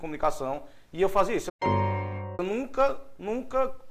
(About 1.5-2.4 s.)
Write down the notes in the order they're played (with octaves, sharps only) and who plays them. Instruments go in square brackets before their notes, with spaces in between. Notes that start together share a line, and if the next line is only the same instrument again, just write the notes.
[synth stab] G1 C6 [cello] G2 [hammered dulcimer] F#3 C5 A#5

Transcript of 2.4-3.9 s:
Eu nunca, nunca